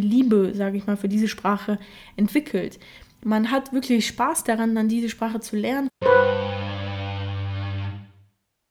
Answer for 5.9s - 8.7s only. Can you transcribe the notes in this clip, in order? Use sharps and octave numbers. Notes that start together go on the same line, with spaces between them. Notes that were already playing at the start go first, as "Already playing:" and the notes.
G2 B4 C5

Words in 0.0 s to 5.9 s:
Liebe, sage ich mal, für diese Sprache entwickelt man hat wirklich Spaß daran, dann diese Sprache zu lernen,